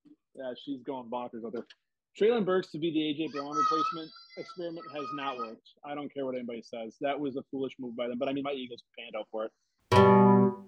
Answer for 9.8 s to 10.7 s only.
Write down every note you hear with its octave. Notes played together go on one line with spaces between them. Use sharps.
B2 G3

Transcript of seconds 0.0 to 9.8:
Yeah, she's going bonkers out there. Treylon Burks to be the AJ Brown replacement experiment has not worked. I don't care what anybody says. That was a foolish move by them, but I mean, my Eagles panned out for it.